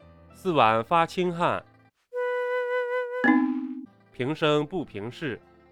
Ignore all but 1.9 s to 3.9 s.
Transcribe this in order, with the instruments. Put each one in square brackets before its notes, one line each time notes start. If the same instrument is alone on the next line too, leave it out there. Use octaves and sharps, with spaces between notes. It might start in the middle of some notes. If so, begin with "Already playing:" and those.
[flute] B4
[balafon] B3 C4 D#4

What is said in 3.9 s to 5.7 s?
平生不平事，